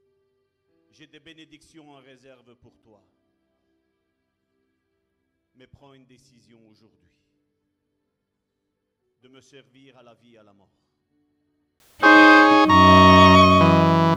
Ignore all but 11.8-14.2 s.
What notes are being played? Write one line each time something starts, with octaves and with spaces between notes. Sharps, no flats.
D#4 G#4 C5 C#5
F#2 D#5 A#5 C#6
E3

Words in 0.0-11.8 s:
J'ai des bénédictions en réserve pour toi. Mais prends une décision aujourd'hui de me servir à la vie et à la mort.